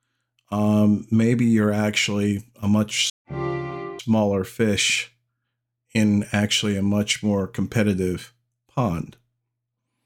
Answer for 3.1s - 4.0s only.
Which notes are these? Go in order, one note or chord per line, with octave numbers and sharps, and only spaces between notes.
D2 C#3 F3 D4 F4 G4